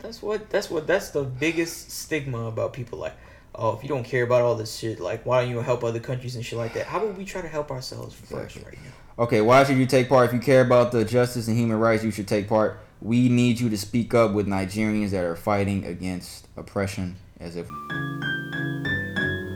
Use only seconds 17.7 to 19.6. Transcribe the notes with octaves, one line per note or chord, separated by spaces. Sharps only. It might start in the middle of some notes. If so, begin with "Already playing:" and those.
Already playing: D2 D6
C#3 E3 G#6
D2 G6
C#3 E3 G#6
G1 A6
F#2 D3 G#6